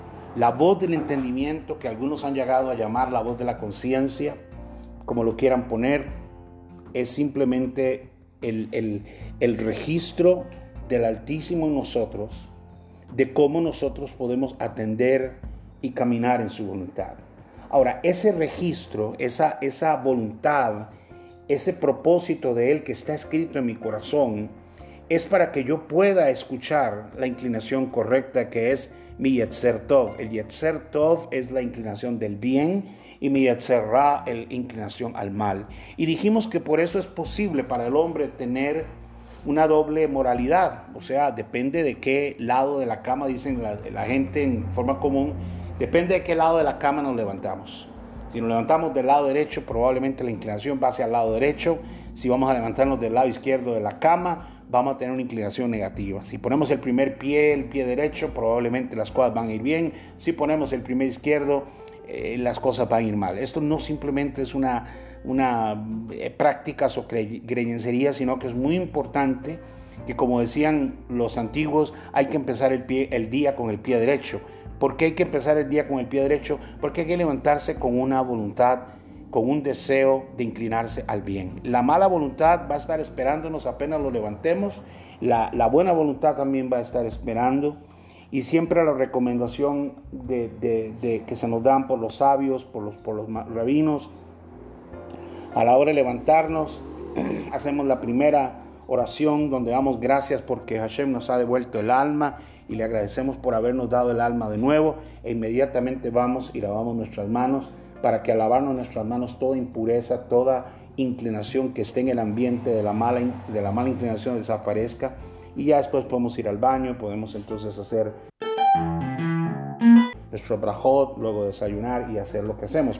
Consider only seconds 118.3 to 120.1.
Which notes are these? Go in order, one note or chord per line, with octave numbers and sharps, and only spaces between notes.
A4
G5
E2
C3
E3
C#2
A#3
B4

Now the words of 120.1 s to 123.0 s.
nuestro brajot, luego desayunar y hacer lo que hacemos.